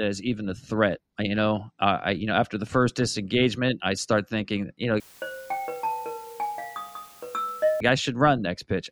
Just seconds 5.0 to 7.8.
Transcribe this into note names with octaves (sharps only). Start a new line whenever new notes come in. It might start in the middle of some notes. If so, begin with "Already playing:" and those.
C5
G5
B4
A5
A#4
G#5
F5
D#6
D#6
B4
E6
D#5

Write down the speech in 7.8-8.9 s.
guys should run next pitch.